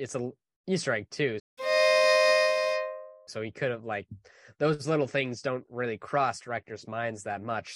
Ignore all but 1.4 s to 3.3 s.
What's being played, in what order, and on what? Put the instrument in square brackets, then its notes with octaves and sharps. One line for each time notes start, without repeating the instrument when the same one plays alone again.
[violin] C5 D#5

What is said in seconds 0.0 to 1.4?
It's a Easter egg too.